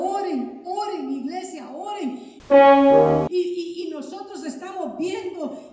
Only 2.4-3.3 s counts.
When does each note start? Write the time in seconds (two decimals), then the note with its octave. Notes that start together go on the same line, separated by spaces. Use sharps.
2.51 C#4
2.91 D#2